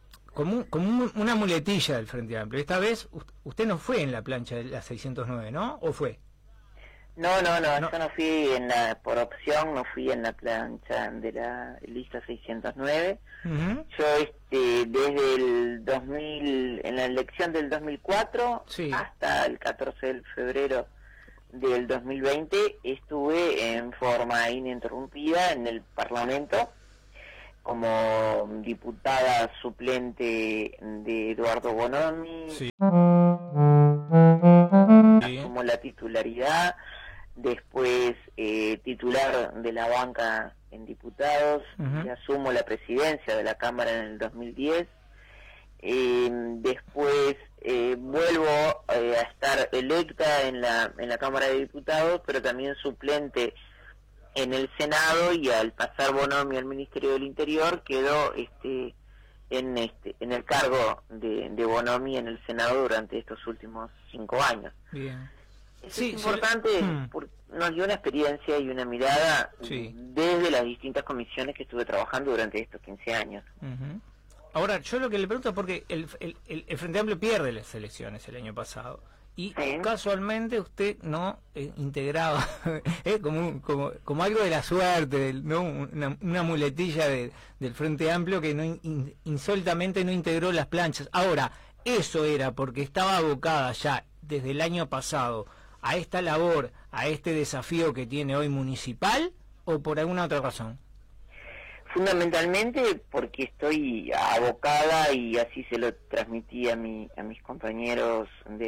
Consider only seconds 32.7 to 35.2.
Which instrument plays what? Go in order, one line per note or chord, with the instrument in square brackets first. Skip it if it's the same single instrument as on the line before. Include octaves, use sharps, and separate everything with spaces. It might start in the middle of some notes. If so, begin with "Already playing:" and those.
[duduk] G3
F3
D3
E3
F3
G3
A3
A3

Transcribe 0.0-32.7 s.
como, un- como un- una muletilla del Frente Amplio. Esta vez usted no fue en la plancha de la 609, ¿no? ¿O fue? No, no, no, No. yo no fui en la, por opción, no fui en la plancha de la lista 609. Ujú. Yo, este, desde el 2000, en la elección del 2004 Sí. hasta el 14 de febrero del 2020 estuve en forma ininterrumpida en el Parlamento como diputada suplente de Eduardo Bonomi, Sí.